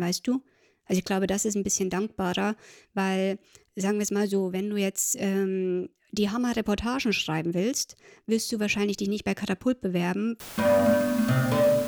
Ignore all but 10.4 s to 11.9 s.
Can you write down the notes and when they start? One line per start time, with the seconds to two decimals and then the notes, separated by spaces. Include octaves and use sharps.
10.58 G2 A3
10.65 B3
10.72 A3
10.79 B3
10.86 A3
10.93 B3
11.01 A3
11.18 A3
11.28 C3 B3
11.52 D3